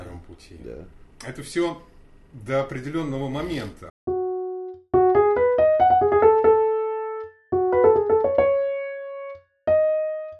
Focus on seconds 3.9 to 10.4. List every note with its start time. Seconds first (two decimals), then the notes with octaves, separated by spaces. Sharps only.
4.07 F#4
4.94 F#4
5.15 G#4
5.36 B4
5.58 D#5
5.80 F#5
5.90 F#5
6.01 G#4
6.12 G#4
6.22 A4
6.44 A4
7.52 F#4
7.72 B4
7.84 A4
7.95 G#4
8.10 A4
8.24 C#5
8.38 C#5
9.67 D#5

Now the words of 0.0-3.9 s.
своем пути. Да. Это все до определенного момента.